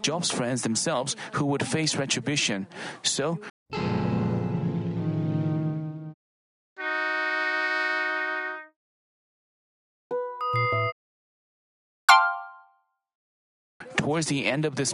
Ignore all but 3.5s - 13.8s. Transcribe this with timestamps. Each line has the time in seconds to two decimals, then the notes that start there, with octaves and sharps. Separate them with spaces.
3.73 F#1 A#2 F3 G#3 B3 G#4 A4 B4
4.44 A2 C#3 E3
4.98 D#3
6.79 D#4 F#4
10.11 B4
10.41 D#6
10.53 A#2 D#6 C7
10.72 A2 E5
12.09 F5 G5 A5 C6 D6 F6